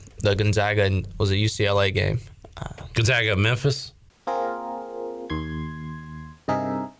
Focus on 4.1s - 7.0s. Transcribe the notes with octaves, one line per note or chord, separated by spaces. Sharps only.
A#3 C4 F4 G#4 A#4
D#2 C6 G#6
G2 C3 D#4 G#4 A#4 E5